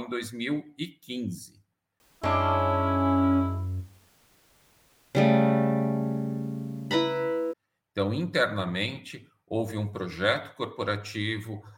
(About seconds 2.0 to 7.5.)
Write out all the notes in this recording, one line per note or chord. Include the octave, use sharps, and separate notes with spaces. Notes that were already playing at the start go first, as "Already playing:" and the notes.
F#2 G#3 C#4 D4 E4
C#3 G3 A3
E4 B4 A#5 B5